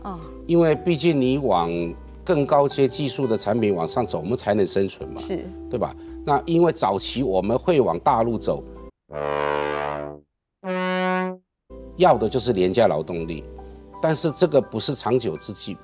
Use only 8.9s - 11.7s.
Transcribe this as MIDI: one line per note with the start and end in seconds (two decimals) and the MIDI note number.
9.12 10.14 38
10.65 11.29 54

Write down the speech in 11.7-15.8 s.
要的就是廉价劳动力，但是这个不是长久之计。